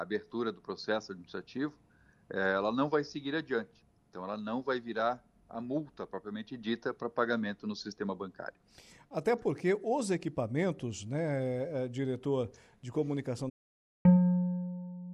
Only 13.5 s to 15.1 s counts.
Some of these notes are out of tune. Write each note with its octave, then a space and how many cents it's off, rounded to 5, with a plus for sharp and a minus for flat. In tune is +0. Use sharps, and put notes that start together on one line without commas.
F3 +45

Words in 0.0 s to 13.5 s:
abertura do processo administrativo, é, ela não vai seguir adiante. Então, ela não vai virar a multa propriamente dita para pagamento no sistema bancário. Até porque os equipamentos, né, é, diretor de comunicação